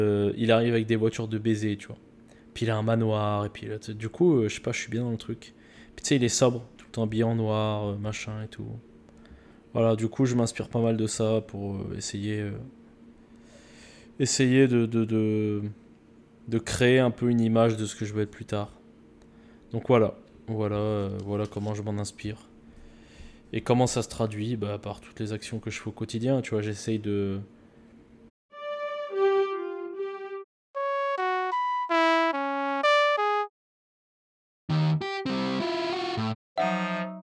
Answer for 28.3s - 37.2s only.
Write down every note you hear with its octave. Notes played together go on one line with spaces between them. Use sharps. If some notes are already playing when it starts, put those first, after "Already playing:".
D5
G4
F4
G4
C#5
F#4
B5
E4
C#4
D5
G#4
D#2 D#3
G4
G3 C4
E4 F4
F4 F#4
A2
F3 F#3 D#4 E5 F#5